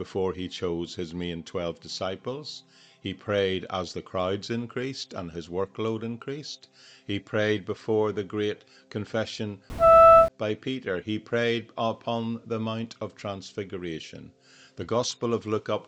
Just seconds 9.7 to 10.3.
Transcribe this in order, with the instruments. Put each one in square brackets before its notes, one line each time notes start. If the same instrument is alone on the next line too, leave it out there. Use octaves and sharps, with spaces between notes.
[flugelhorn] E5